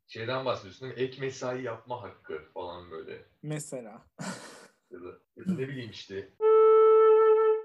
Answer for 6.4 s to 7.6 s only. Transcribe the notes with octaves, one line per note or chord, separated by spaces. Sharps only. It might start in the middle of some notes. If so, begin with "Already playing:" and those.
A4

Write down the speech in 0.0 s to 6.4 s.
Şeyden bahsediyorsun değil mi? Ek mesai yapma hakkı falan böyle. Mesela. Ya da, ya da ne bileyim işte.